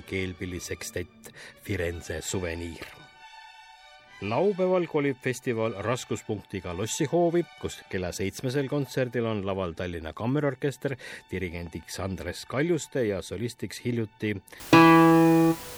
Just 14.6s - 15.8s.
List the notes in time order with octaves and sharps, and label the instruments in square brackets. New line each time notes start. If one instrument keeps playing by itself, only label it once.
[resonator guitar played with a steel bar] E3